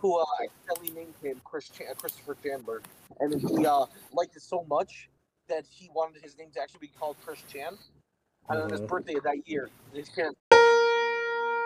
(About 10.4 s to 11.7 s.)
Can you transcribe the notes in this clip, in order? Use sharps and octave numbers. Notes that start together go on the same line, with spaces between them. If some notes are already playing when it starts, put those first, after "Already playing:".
A#4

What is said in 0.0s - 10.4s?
who uh, accidentally named him Christian, Christopher Chandler, and he uh, liked it so much that he wanted his name to actually be called Chris Chan. And on his Mhm. birthday of that year, his parents